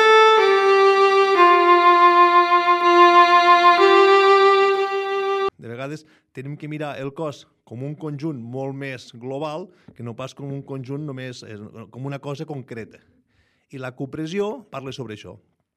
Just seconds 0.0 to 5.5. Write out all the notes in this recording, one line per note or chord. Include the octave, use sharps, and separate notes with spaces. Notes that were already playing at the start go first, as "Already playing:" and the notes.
Already playing: A4
G4
F4
F4
G4
G4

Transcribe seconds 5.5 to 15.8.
De vegades tenim que mirar el cos com un conjunt molt més global que no pas com un conjunt només, com una cosa concreta. I la copressió parla sobre això